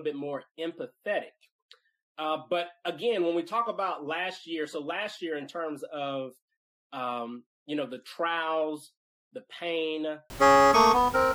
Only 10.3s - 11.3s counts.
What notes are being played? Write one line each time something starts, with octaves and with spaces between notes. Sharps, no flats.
C#4 G#4
A3 A#3 C#6 D#6
B3
C4 A#4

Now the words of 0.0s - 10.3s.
bit more empathetic Uh, but again, when we talk about last year, so last year in terms of, um, you know, the trials, the pain,